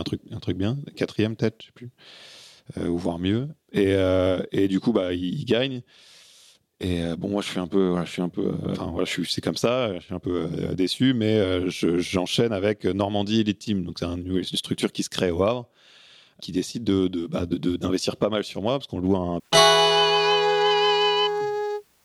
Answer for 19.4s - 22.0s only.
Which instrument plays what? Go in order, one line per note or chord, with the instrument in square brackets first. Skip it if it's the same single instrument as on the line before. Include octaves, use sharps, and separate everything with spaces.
[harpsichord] E3 E4 F#4 [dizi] G#4 [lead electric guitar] B4